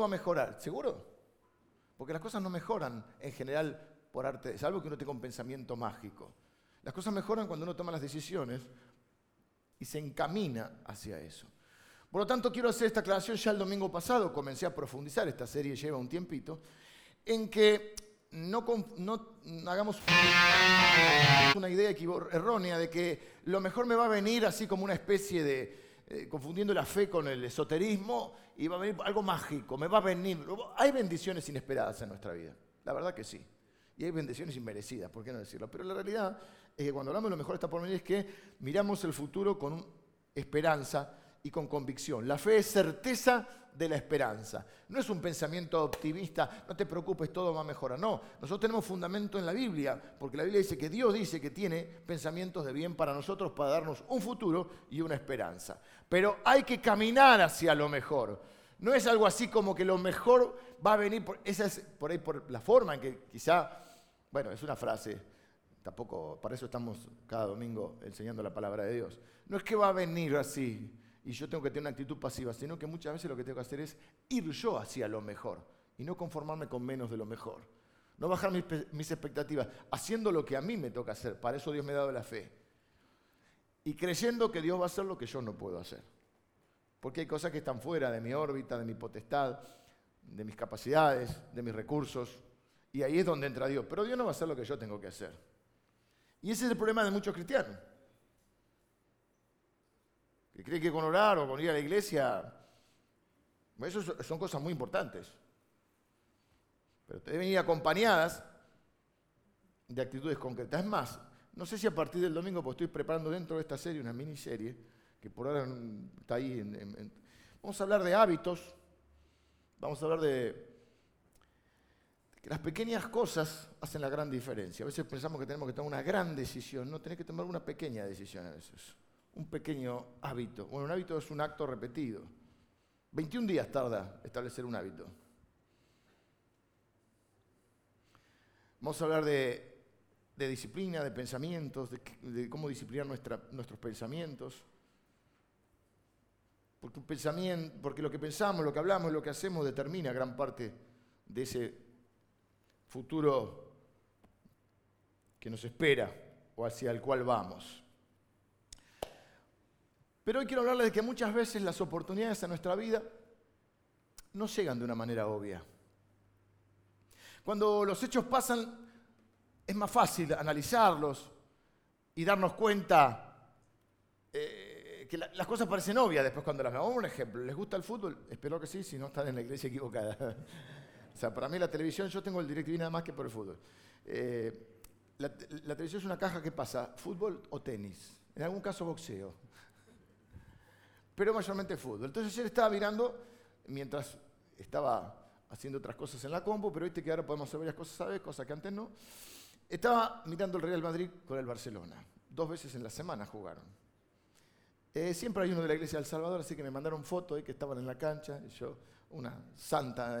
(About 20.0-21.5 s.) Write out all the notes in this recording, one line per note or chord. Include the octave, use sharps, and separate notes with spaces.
F3
F3
F#3
F3
E3
D3
C#3
C#3